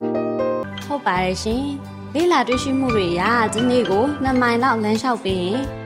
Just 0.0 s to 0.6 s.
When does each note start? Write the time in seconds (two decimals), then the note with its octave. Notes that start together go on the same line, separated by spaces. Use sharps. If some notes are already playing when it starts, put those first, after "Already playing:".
Already playing: A#2 A#3 D#4 G4
0.15 D#5
0.39 C5